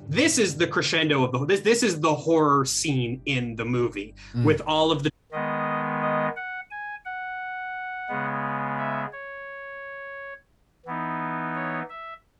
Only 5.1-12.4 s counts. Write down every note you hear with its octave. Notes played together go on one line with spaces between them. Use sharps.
D#3 G#3 B3 D#5
D#5
F#5
G#5
F#5
C#3 G#3 B3
E5
C#5
E3 B3 D#4
C#5
E5